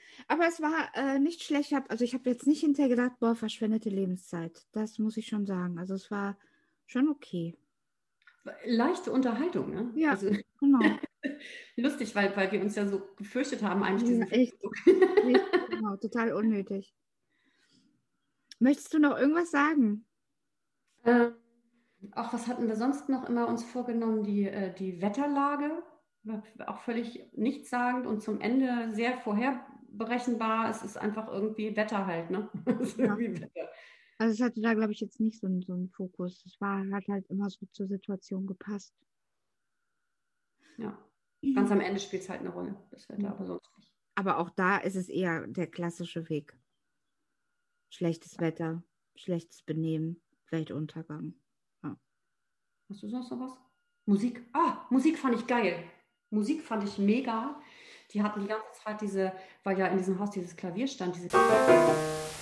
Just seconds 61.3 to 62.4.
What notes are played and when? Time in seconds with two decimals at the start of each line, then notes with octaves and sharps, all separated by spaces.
61.33 A#3 G4 C#6 D#6
61.49 A3 C4
61.68 D#3 B3 E4 F4
61.87 D#3